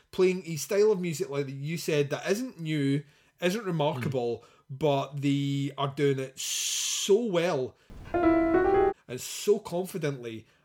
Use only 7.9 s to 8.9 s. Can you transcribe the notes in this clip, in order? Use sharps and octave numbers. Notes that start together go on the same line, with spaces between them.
F4
E4
F#4
G4
G#4